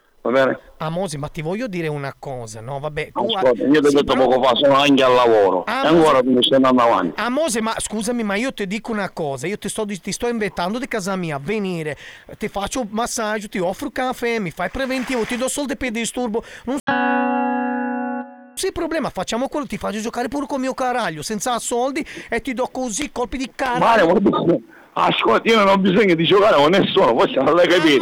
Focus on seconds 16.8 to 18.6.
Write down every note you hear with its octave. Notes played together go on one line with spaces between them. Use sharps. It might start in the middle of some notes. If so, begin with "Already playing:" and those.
B3 C#4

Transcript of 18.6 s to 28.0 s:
sei problema, facciamo quello, ti faccio giocare pure con mio caraglio, senza soldi e ti do così colpi di Mare, caraglio. guarda, ascolta, io non ho bisogno di giocare con nessuno, forse non l'hai capito.